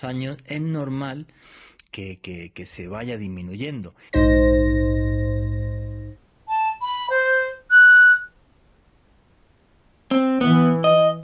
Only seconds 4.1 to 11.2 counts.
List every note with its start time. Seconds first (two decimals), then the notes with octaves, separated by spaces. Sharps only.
4.13 A#1 G#2 D#4 C5 A#6
6.48 A5
6.81 B5
7.10 C5
7.71 F#6
10.11 C4
10.41 E3 B3
10.84 D#5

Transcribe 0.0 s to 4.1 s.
años es normal que, que, se vaya disminuyendo.